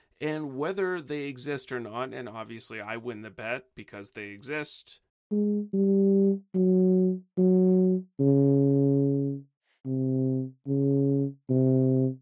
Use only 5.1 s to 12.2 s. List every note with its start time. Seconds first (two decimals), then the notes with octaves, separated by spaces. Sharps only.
5.31 G#3
5.73 G3
6.55 F#3
7.38 F#3
8.20 C#3
9.86 C3
10.67 C#3
11.50 C3